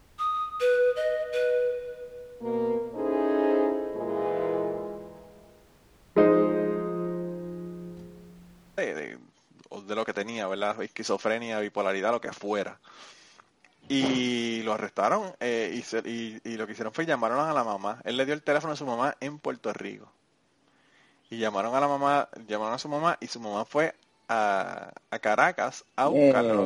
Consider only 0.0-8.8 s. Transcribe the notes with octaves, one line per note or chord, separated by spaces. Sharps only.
D#6
B4
D#5
B4
B2 A#3
C#4 D#4 E4 G#4 A4 C5
A#2 E3 G#3
F3 G#3 D#4 C5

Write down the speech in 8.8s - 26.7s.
De, de, de lo que tenía, ¿verdad? Esquizofrenia, bipolaridad, lo que fuera. Y lo arrestaron eh, y, se, y, y, lo que hicieron fue llamaron a la mamá. Él le dio el teléfono a su mamá en Puerto Rico. Y llamaron a la mamá, llamaron a su mamá y su mamá fue a, a Caracas a buscarlo.